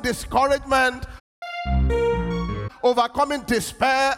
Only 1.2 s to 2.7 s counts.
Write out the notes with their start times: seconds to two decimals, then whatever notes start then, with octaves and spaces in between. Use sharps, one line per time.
1.42 F5
1.65 C2
1.90 A#4
2.12 A#1
2.30 C#6
2.48 G#2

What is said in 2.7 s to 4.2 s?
overcoming despair